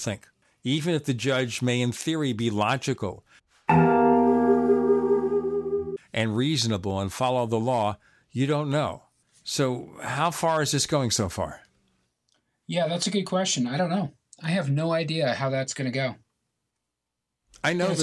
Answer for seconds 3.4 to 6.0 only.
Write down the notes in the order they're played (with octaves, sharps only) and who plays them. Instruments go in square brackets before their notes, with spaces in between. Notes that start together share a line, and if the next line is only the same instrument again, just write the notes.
[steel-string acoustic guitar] E2 [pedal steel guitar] A#3 F5 A5 [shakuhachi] G4